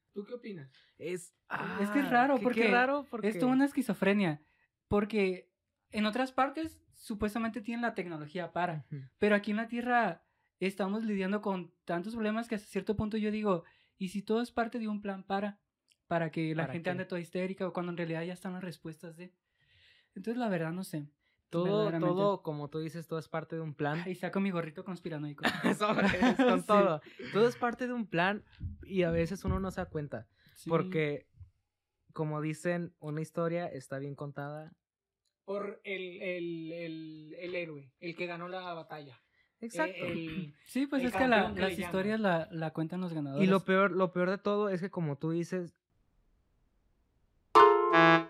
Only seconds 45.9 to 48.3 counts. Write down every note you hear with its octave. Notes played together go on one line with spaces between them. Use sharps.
F4 G#4 A4 A#5 D6
E3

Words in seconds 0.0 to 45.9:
¿Tú qué opinas? Es, Es que es raro, qué- porque Qué raro porque... Es toda una esquizofrenia. Porque en otras partes supuestamente tienen la tecnología para. Ujú. Pero aquí en la Tierra estamos lidiando con tantos problemas que hasta cierto punto yo digo, ¿y si todo es parte de un plan para? Para que la ¿Para gente qué? ande toda histérica o cuando en realidad ya están las respuestas de... Entonces la verdad no sé. Todo, todo, como tú dices, todo es parte de un plan. Ahí saco mi gorrito conspiranoico. Sobres, con Sí. todo. Todo es parte de un plan y a veces uno no se da cuenta. Sí. Porque, como dicen, una historia está bien contada. Por el, el, el, el héroe, el que ganó la batalla. Exacto. El- Sí, pues es que la- que las historias la, la cuentan los ganadores. y lo peor, lo peor de todo es que, como tú dices,